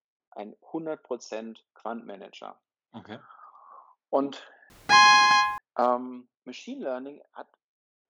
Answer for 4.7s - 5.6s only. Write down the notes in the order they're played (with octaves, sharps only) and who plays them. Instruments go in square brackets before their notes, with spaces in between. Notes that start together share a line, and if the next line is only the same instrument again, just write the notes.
[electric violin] G#5 C6